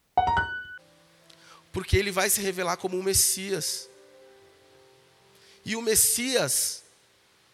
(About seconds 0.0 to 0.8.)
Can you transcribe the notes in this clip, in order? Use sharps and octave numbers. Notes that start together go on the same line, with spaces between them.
F#5
A#5
F#6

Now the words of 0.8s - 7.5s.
Porque ele vai se revelar como o Messias. E o Messias